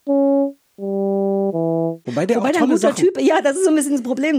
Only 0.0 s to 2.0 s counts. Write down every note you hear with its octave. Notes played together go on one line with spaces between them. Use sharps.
C#4
G3
E3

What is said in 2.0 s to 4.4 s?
Wobei der auch ein tolle guter Sachen- Typ, ja, das ist so ein bisschen das Problem.